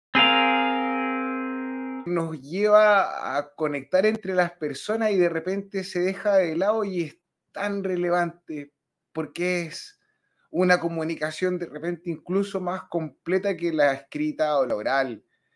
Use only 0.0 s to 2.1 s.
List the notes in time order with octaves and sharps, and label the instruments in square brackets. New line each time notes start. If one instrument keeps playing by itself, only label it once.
[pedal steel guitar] C4 G#4 A#4 F5